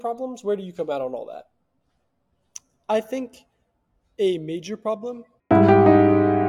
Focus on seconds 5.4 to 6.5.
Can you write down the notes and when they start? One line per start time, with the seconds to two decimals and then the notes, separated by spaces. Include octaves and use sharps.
5.51 G#2 G3 E4
5.68 G4
5.86 D#4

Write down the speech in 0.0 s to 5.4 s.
problems? Where do you come out on all that? I think a major problem